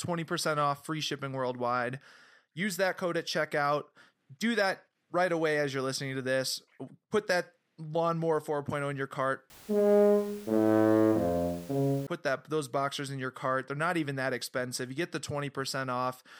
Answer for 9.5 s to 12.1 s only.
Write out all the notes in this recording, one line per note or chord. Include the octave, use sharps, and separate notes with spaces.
G#3
A2
F2
C#3